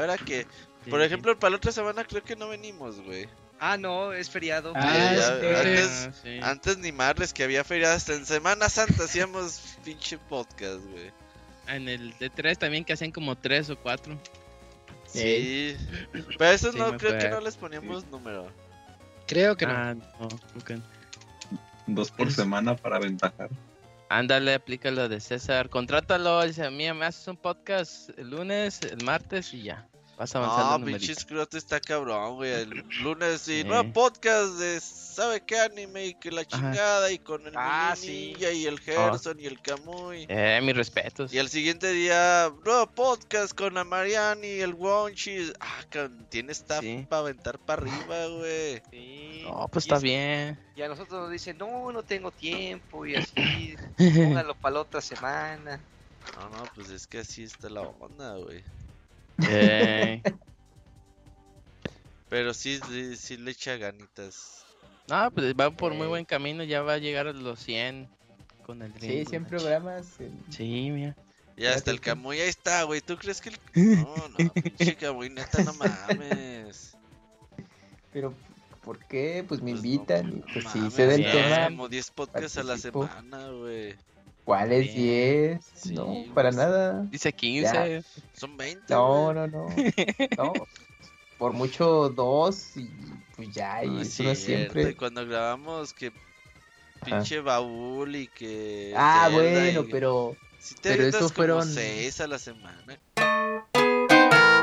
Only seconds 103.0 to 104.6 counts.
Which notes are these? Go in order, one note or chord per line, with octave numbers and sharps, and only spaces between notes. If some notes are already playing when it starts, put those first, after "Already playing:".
A3 D#5
B3 G#4
B3 C4 D#4 C5
A2 E3 A#4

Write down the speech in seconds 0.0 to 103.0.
Ahora que, por Sí. ejemplo, para la otra semana creo que no venimos, güey. Ah, no, es feriado. Ah, ya, sí. antes, Ah, sí. antes ni madres que había feriado hasta en Semana Santa hacíamos pinche podcast, güey. En el de 3 también que hacían como 3 o 4. Sí. Pero eso Sí, no, creo que no les poníamos número. Creo que no. Ah, no, no. Dos por semana para aventajar. Ándale, aplica lo de César. Contrátalo, dice, mía, me haces un podcast el lunes, el martes y ya. Vas avanzando. No, el numerito. pinche Scroto está cabrón, güey. El lunes y Sí. nuevo podcast de ¿sabe qué anime? Y que la chingada y con el Ah, y el Gerson y el Camuy. Eh, mis respetos. Y al siguiente día, nuevo podcast con la Mariani y el Wonchi. Ah, tiene staff Sí. para aventar para arriba, güey. Sí. No, pues Y está es- bien. Y a nosotros nos dicen, no, no tengo tiempo y así, póngalo para la otra semana. No, no, pues es que así está la onda, güey. Eh, Pero sí, sí, sí le echa ganitas. no, pues va por muy Eh. buen camino, ya va a llegar a los 100 con el Sí, Dream. 100 programas. eh, Sí, mira. Y hasta el Camuy ahí está, güey. ¿Tú crees que el.? No, no, pinche Camuy, neta, no mames. Pero, ¿por qué? Pues me Pues no, invitan y pues si Mames, sé del ya tema. Como 10 podcasts a la participo. semana, güey. ¿Cuáles Bien. 10? Sí, no, güey, para nada. Dice 15. Son 20. No, no, no. No. Por mucho dos y pues ya, y No, eso no siempre. cuando grabamos que pinche baúl y que. Ah, Zelda bueno, y- pero te pero avientas eso como fueron- 6 a la semana,